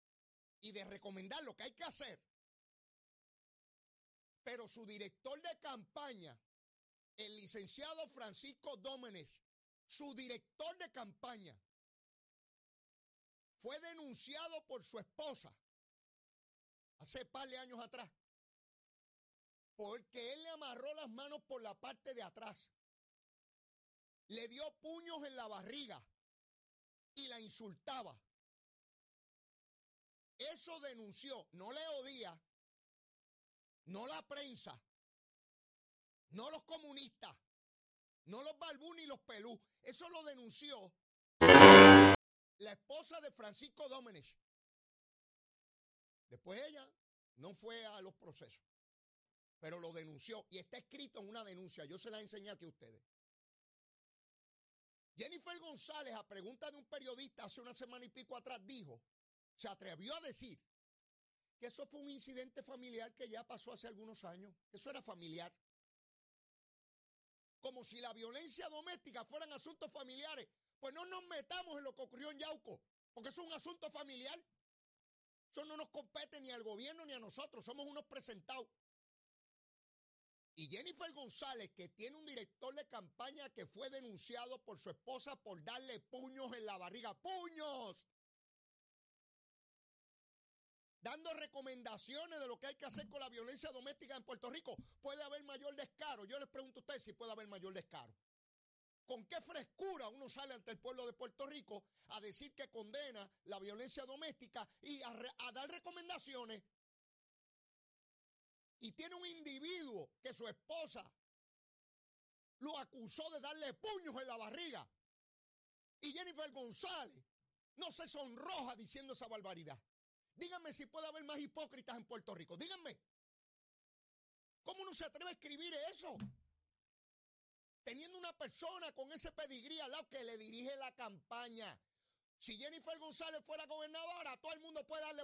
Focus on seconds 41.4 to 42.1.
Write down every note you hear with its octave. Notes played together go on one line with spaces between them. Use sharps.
E2
F#2
C#3
G2